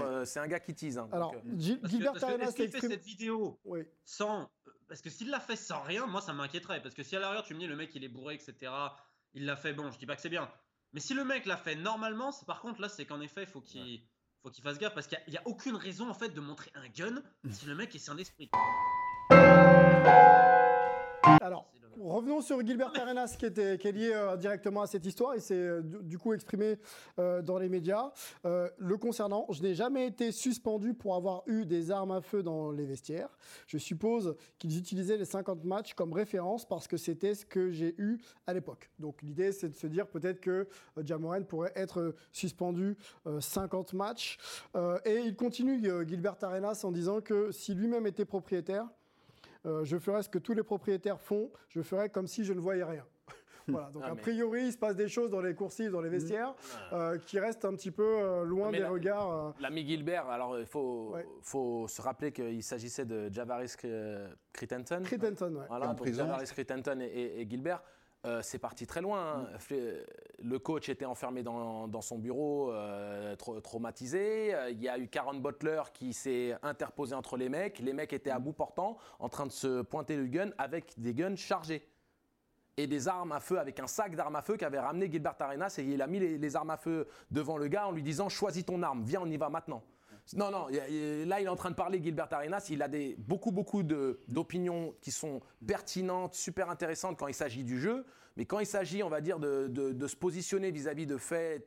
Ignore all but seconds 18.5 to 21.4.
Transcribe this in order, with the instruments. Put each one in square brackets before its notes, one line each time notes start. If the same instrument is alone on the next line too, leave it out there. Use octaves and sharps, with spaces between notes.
[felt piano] B5
F2 D#3 C5 C#5 E6 C7
B4 C5 F#5 G#5
D#3 F5 C6